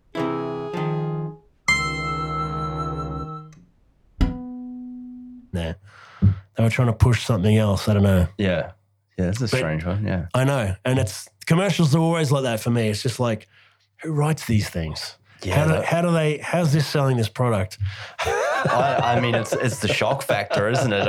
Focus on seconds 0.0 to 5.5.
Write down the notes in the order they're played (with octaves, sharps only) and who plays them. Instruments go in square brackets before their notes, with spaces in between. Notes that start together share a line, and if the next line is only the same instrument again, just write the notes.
[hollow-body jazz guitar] C3 E3 E4 [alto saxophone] G#4
[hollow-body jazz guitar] D#3 F3
[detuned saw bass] C#2 [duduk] D#3 [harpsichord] C6 [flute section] E6
[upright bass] B3